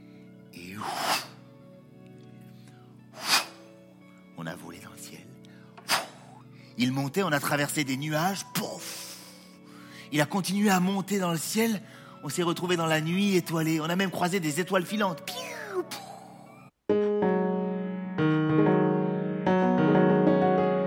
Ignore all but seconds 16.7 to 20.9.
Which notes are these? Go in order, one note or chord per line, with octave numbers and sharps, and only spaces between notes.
G#3
F#3
D#3
D#3
G#3
F#3
F#3
B3
D#3
G#3
F#3
G#3
C#4
F#4
G#4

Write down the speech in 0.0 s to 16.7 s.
Et ouf, on a volé dans le ciel. Il montait, on a traversé des nuages. Pouf Il a continué à monter dans le ciel. On s'est retrouvé dans la nuit étoilée. On a même croisé des étoiles filantes.